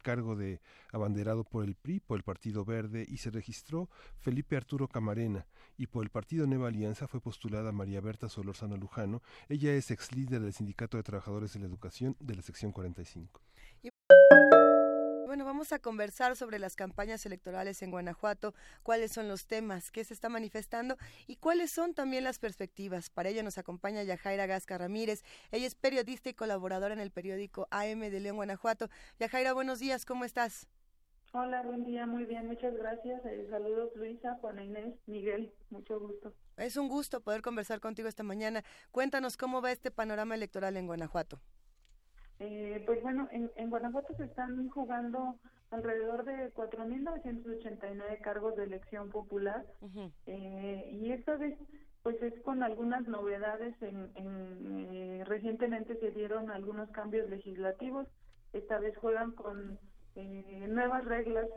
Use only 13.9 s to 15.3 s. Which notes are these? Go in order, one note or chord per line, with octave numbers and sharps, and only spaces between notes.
C#5
D4 D5
A#4 E5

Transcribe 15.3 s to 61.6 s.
bueno, vamos a conversar sobre las campañas electorales en Guanajuato, cuáles son los temas, qué se está manifestando y cuáles son también las perspectivas. Para ello nos acompaña Yajaira Gasca Ramírez. Ella es periodista y colaboradora en el periódico AM de León, Guanajuato. Yajaira, buenos días, ¿cómo estás? Hola, buen día, muy bien, muchas gracias. Eh, saludos Luisa, Juana Inés, Miguel, mucho gusto. Es un gusto poder conversar contigo esta mañana. Cuéntanos cómo va este panorama electoral en Guanajuato. Eh, pues bueno, en, en, Guanajuato se están jugando alrededor de 4.989 cargos de elección popular uh -huh. eh, y esta vez pues es con algunas novedades. En, en eh, recientemente se dieron algunos cambios legislativos. Esta vez juegan con eh, nuevas reglas